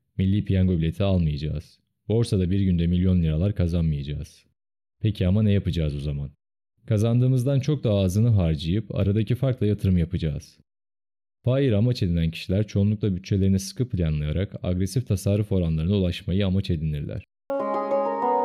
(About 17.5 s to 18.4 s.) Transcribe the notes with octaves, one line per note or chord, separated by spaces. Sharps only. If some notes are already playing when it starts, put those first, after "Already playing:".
Already playing: C#4
G#3
G#4
C#5
A#4
B3